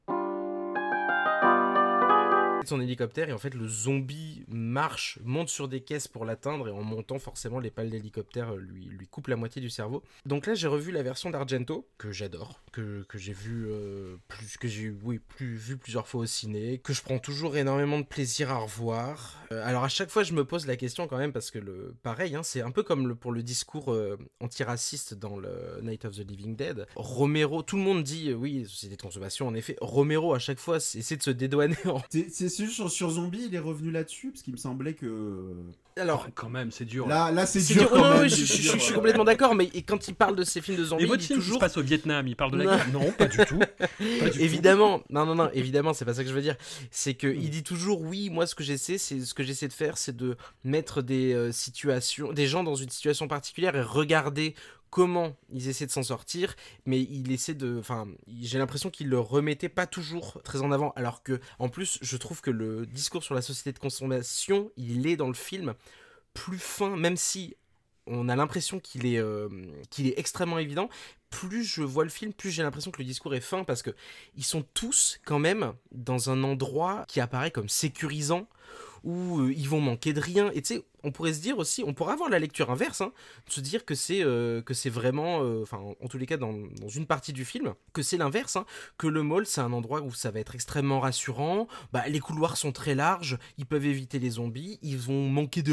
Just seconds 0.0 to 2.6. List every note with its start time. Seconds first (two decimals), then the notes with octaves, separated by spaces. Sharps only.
0.08 G3 D4 F4
0.75 G#5
0.92 G5
1.09 F5
1.25 D#5
1.42 G3 B3 F4 D5
1.75 D5
2.01 B4
2.09 G#4
2.31 G4